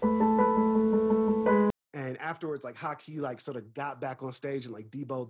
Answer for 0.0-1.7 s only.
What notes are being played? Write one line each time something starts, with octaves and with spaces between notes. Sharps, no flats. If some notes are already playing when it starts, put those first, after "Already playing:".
A3 B4 B5
A3 A4 A5
A3 B4 B5
A3
A3
A3
A3
A3
G#3 B4 B5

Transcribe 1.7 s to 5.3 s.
and afterwards like Hawk he like sort of got back on stage and like Debo